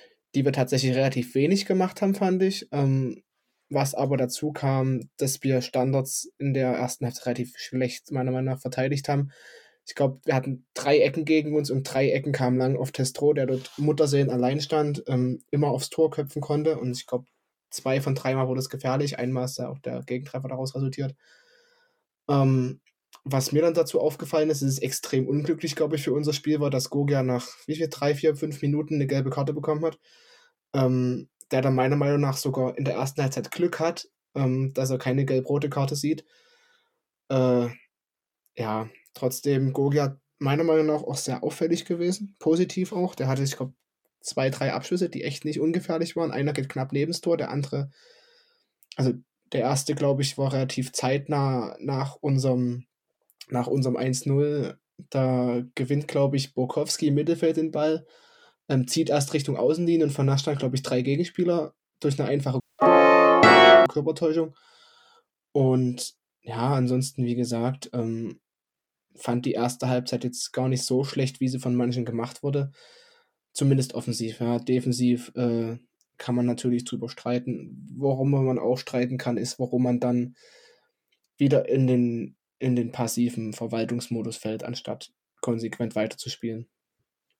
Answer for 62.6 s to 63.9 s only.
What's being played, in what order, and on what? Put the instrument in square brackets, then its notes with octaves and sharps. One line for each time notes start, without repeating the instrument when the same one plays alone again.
[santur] F3 C#4 [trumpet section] F4 A4 D#5
[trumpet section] G3 A#3 F#4 [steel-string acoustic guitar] E5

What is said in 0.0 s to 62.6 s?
die wir tatsächlich relativ wenig gemacht haben, fand ich. Ähm, was aber dazu kam, dass wir Standards in der ersten Halbzeit relativ schlecht, meiner Meinung nach, verteidigt haben. Ich glaube, wir hatten drei Ecken gegen uns und drei Ecken kamen lang auf Testro, der dort Muttersehen allein stand, ähm, immer aufs Tor köpfen konnte. Und ich glaube, zwei von dreimal wurde es gefährlich. Einmal ist da auch der Gegentreffer daraus resultiert. Ähm, was mir dann dazu aufgefallen ist, ist es extrem unglücklich, glaube ich, für unser Spiel war, dass Gogia nach wie viel, drei, vier, fünf Minuten eine gelbe Karte bekommen hat. Ähm, der dann meiner Meinung nach sogar in der ersten Halbzeit Glück hat, ähm, dass er keine gelb-rote Karte sieht. Äh, ja, trotzdem Gogia meiner Meinung nach auch sehr auffällig gewesen, positiv auch. Der hatte, ich glaube, zwei, drei Abschlüsse, die echt nicht ungefährlich waren. Einer geht knapp neben das Tor, der andere, also der erste, glaube ich, war relativ zeitnah nach unserem, nach unserem 1-0. Da gewinnt, glaube ich, Borkowski im Mittelfeld den Ball, ähm, zieht erst Richtung Außenlinie und vernascht dann, glaube ich, drei Gegenspieler durch eine einfache